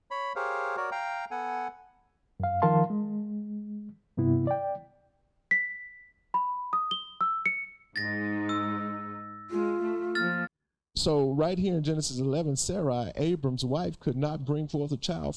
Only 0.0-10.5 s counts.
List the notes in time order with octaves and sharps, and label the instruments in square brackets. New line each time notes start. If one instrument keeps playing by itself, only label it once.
[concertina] C#5 B5
G4 G#4 A#4 C5 C#5 F5
F#4 A#4 C#5 D5
F5 G5 A#5
B3 A4 F#5 G#5
[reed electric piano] F#2 F5
D#3 F3 A#4 F5 A5 C6
G#3
G2 C3 B3 E4
D5 G5
[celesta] B6
B5
D#6
G7
E6
C#7
[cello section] G#2 G#3 D#4 [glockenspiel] A6 A#6
[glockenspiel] E6
[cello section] G#3 [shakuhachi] F4
[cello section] A3
[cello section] F3 A#3 [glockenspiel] F6 A6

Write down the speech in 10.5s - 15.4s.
So right here in Genesis 11, Sarai, Abram's wife, could not bring forth a child